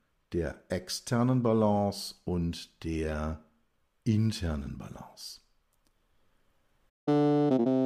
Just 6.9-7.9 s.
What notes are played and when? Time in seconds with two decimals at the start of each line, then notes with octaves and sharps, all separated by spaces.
7.08 D3
7.51 C3
7.58 A#2
7.66 C3